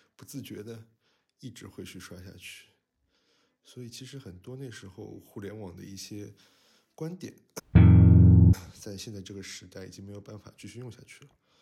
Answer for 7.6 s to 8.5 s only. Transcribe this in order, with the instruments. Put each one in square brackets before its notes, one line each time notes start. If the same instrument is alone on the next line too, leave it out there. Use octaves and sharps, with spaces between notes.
[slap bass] F2 A2 D#3